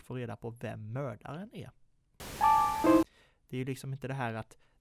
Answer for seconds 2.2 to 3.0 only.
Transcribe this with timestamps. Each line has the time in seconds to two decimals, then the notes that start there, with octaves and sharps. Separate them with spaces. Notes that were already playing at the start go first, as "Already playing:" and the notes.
2.41 G#5 A5 D6
2.84 D#4 E4 C5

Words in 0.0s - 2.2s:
får reda på vem mördaren är.